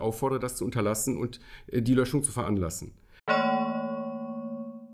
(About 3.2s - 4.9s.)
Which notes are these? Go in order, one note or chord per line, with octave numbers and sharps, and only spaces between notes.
E3 A3 A#3 C#5 C#6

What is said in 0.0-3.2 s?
auffordere, das zu unterlassen und äh, die Löschung zu veranlassen.